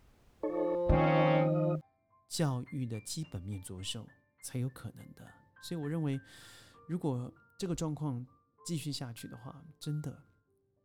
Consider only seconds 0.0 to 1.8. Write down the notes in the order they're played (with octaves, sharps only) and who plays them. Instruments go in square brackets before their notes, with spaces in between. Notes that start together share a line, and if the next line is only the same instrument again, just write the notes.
[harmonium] F3 [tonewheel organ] D#4 A4 C#5
[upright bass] D#3 [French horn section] A#3 C4 C#4 [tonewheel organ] D#4 F4 D#5